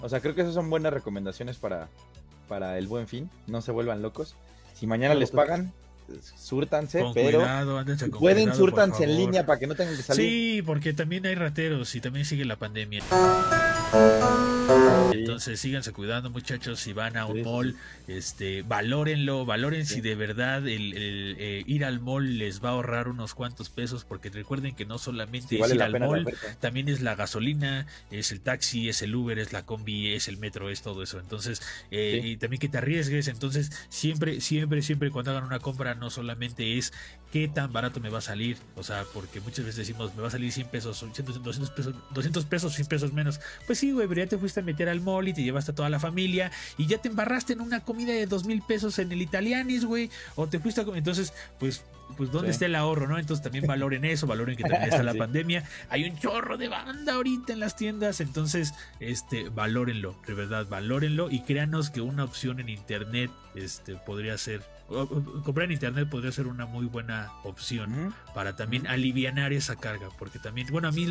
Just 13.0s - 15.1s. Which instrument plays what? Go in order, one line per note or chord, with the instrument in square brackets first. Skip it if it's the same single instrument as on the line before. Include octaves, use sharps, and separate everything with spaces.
[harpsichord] F#3
E5
E4
B5
A2
B3
C3
B1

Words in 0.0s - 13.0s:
O sea, creo que esas son buenas recomendaciones para, para el buen fin. No se vuelvan locos. Si mañana No, les pagan, súrtanse, Con pero cuidado, ándense con pueden cuidado, por súrtanse en línea para que no tengan que salir. Sí, porque también hay rateros y también sigue la pandemia.